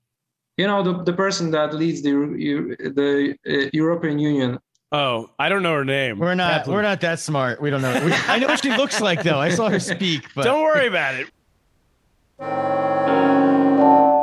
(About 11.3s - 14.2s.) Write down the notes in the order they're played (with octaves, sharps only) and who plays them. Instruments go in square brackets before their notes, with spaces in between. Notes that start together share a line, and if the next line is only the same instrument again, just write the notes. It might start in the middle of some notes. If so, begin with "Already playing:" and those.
[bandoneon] A2 D#3 C4 [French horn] C#5
[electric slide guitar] C#4 F#4 A#4
[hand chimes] D5 F#5 A5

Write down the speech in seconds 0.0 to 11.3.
you know the, the person that leads the the uh, European Union. Oh, I don't know her name. We're not. Kathleen. We're not that smart. We don't know. We, I know what she looks like, though. I saw her speak. But don't worry about it.